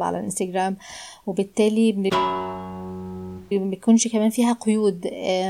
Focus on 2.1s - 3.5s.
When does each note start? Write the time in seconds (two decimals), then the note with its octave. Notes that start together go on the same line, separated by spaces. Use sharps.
2.12 F#2 F#3 E5 B5